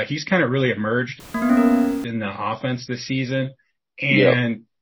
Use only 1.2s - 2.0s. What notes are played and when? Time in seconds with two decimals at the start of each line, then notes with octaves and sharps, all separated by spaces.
1.34 A#3
1.42 B3
1.50 C#4
1.57 A#4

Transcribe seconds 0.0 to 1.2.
he's kind of really emerged